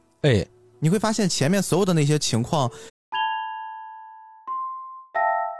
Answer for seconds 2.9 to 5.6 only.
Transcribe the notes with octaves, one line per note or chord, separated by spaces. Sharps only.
A5 B5 G#6 F7 G7
C6
E5 F5 G5 A5 E6 A#6